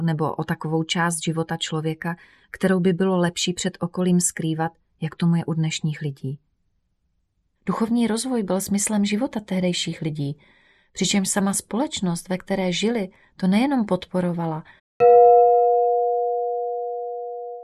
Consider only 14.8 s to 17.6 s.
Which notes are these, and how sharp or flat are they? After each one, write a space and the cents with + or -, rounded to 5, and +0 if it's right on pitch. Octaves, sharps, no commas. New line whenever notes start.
B4 -35 F5 +25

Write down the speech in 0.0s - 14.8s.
nebo o takovou část života člověka, kterou by bylo lepší před okolím skrývat, jak tomu je u dnešních lidí. Duchovní rozvoj byl smyslem života tehdejších lidí, přičemž sama společnost, ve které žili, to nejenom podporovala,